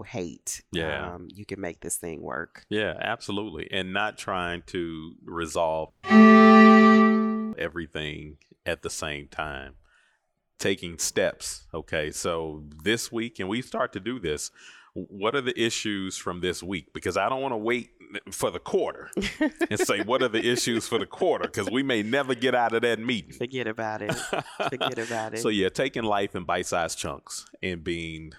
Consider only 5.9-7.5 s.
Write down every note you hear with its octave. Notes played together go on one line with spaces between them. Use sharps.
A3 G4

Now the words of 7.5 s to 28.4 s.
everything at the same time. Taking steps. Okay. So this week, and we start to do this, what are the issues from this week? Because I don't want to wait for the quarter and say, what are the issues for the quarter? Because we may never get out of that meeting. forget about it forget about it So yeah, taking life in bite-sized chunks and being